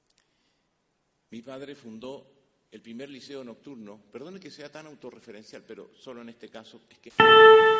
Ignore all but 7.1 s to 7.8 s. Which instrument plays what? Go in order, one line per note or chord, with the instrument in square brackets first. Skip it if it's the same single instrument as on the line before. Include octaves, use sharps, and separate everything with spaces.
[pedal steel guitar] A4